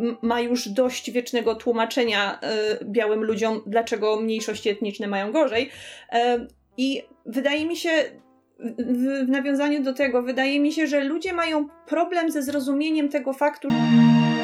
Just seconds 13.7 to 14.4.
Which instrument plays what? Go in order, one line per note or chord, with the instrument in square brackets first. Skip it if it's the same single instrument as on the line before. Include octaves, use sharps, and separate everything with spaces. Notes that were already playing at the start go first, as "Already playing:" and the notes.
Already playing: [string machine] D#3 A#3 A#5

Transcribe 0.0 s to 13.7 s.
ma już dość wiecznego tłumaczenia y, białym ludziom, dlaczego mniejszości etniczne mają gorzej. I wydaje mi się, w, nawiązaniu do tego, wydaje mi się, że ludzie mają problem ze zrozumieniem tego faktu,